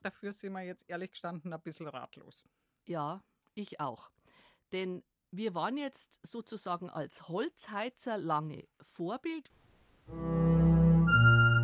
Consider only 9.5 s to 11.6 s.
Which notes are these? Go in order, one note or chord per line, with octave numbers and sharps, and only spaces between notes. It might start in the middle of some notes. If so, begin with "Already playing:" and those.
C2 E3
A#2 F6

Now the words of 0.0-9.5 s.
Dafür sind wir jetzt ehrlich gestanden ein bisschen ratlos. Ja, ich auch. Denn wir waren jetzt sozusagen als Holzheizer lange Vorbild.